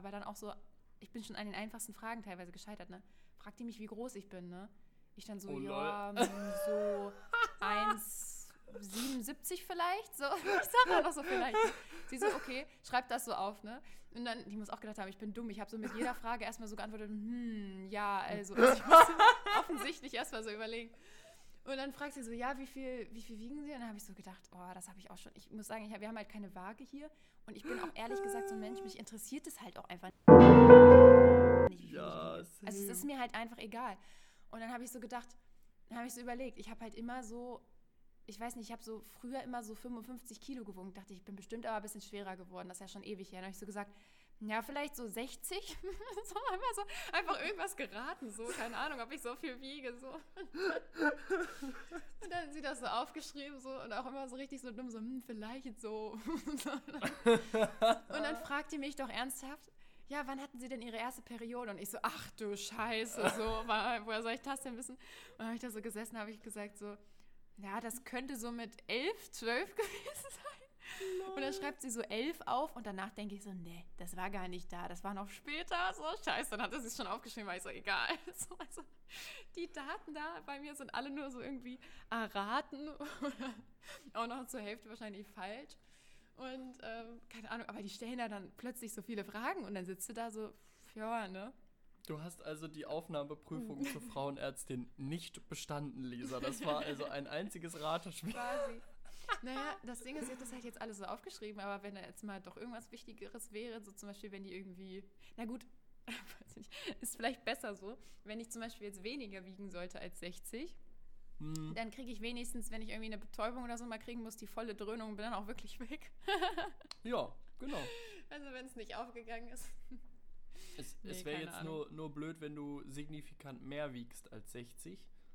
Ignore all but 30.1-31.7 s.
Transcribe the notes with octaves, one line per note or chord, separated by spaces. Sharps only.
F2 D3 G3 B3 B4
A#4
B4
C5